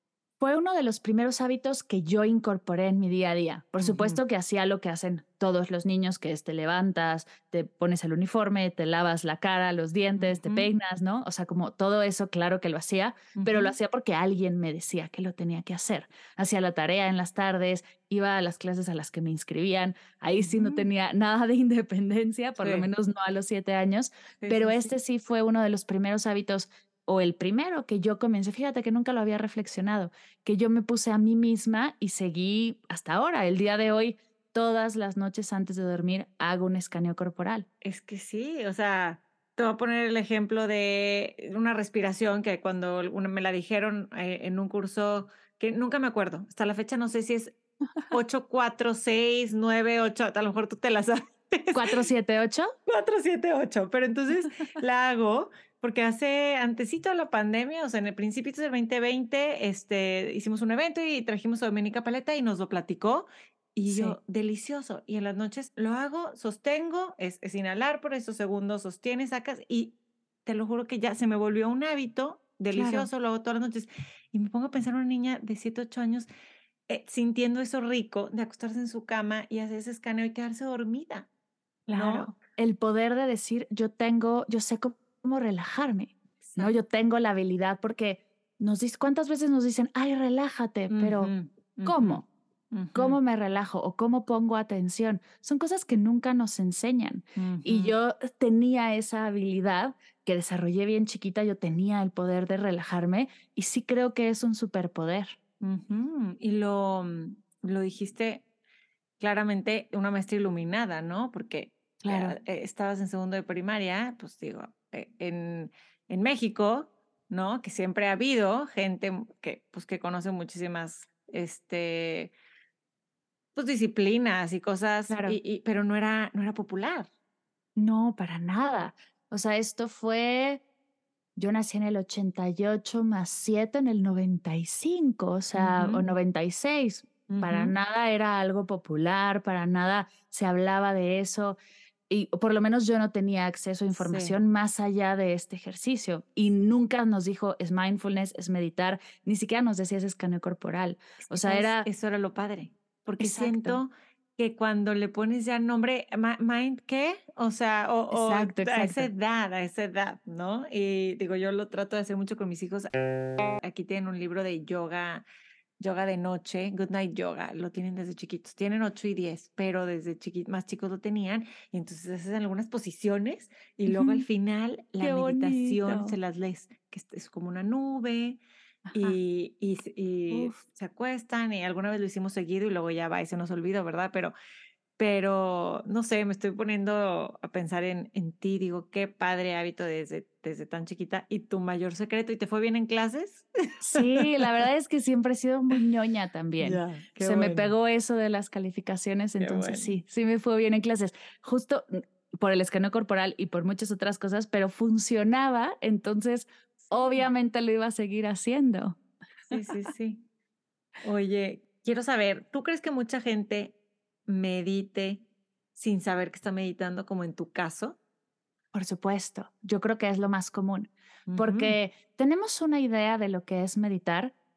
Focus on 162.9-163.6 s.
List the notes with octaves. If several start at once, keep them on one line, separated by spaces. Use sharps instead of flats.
C3
G#3